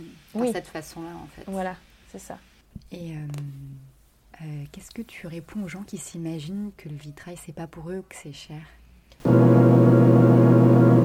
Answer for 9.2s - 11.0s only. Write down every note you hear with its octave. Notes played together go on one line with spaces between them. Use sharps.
B2 E3 F3 G#3 A#3 C#4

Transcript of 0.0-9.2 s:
euh, cette façon-là en fait. Voilà, c'est ça. Et euh, qu'est-ce que tu réponds aux gens qui s'imaginent que le vitrail c'est pas pour eux, que c'est cher?